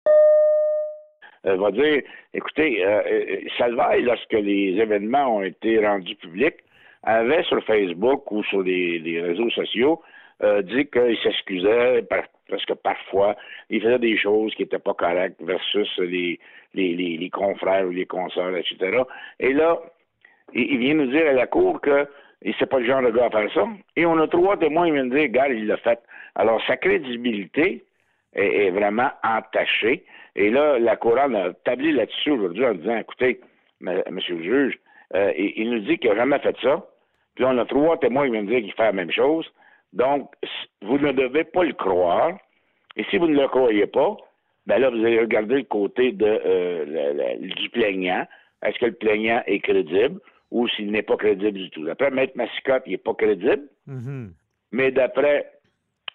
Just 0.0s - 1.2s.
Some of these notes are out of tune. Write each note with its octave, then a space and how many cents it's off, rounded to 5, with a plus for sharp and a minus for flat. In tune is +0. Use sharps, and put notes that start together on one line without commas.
D#5 -40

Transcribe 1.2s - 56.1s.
va dire, écoutez, euh, Salvaille, lorsque les événements ont été rendus publics, avait sur Facebook ou sur les, réseaux sociaux dit qu'il s'excusait parce que parfois, il faisait des choses qui n'étaient pas correctes versus les, les, confrères ou les consoeurs, etc. Et là, il, vient nous dire à la cour que c'est pas le genre de gars à faire ça. Et on a trois témoins qui viennent dire, gars, il l'a fait. Alors, sa crédibilité est, vraiment entachée. Et là, la couronne a tablé là-dessus aujourd'hui en disant, écoutez, monsieur le juge, euh, il, nous dit qu'il n'a jamais fait ça. Puis là, on a trois témoins qui viennent dire qu'il fait la même chose. Donc, vous ne devez pas le croire. Et si vous ne le croyez pas, ben là, vous allez regarder le côté de, euh, du plaignant. Est-ce que le plaignant est crédible ou s'il n'est pas crédible du tout? D'après Maître Massicotte, il n'est pas crédible. Mm-hmm. Mais d'après